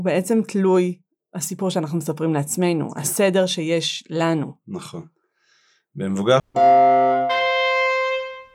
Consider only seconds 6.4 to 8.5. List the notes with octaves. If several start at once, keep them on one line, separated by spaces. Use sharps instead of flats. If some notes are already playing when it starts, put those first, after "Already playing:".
C3 F5
C5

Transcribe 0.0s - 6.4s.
בעצם תלוי הסיפור שאנחנו מספרים לעצמנו, הסדר שיש לנו. נכון. במבוגר